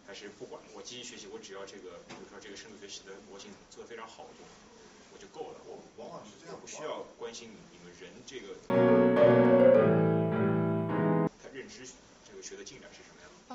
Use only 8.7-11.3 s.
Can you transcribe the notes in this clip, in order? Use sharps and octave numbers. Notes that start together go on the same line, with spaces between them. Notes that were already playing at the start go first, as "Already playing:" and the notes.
Already playing: B2 F#3 A#3 C#4
A4
B2 F#3 A#3 C#4 D5
C#5
C#5
C5
A2 E3 G3 A4
A2 E3 G3
C3 E3 G#3 B3 D#4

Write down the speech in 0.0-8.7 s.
还是不管我机器学习，我只要这个，比如说这个深度学习的模型做得非常好，就我就够了。我往往是这样，不需要关心你你们人这个